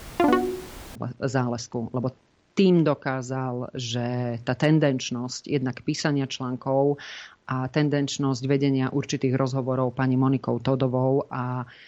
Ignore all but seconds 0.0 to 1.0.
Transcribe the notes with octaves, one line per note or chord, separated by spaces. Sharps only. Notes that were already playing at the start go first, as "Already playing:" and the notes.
B3 D4 F4 F#4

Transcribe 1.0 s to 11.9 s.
Zálesku, lebo tým dokázal, že tá tendenčnosť jednak písania článkov a tendenčnosť vedenia určitých rozhovorov pani Monikou Todovou a